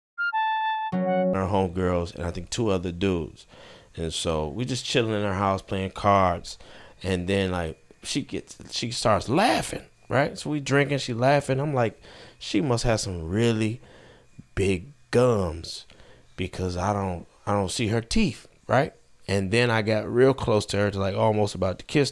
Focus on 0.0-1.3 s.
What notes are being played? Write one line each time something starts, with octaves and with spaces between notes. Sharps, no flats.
F6
A5
F#3 C#4
F#5